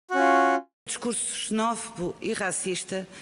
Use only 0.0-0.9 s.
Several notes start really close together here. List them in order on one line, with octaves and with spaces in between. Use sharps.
F#4 C#4 F4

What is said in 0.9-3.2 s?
discurso xenófobo e racista